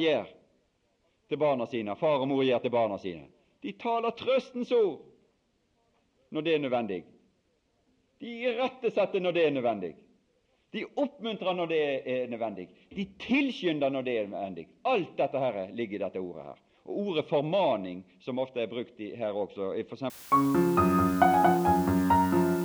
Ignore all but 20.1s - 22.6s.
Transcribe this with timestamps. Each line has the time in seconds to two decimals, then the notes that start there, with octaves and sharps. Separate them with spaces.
20.32 C#3 C#6
20.55 F3
20.77 F#2 D#6
20.98 F#2
21.21 F3 F#5
21.34 G#5
21.44 F3 F#5
21.65 F#2 G#5
21.87 F#2
22.10 F#2 A#5
22.32 F3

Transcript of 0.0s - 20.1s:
gjør til barna sine, far og mor gjør til barna sine. De taler trøstens ord når det er nødvendig. De irettesetter når det er nødvendig. De oppmuntrer når det er nødvendig. De tilskynder når det er nødvendig. Alt dette her ligger i dette ordet her. Og Ordet formaning, som ofte er brukt her også, f.eks.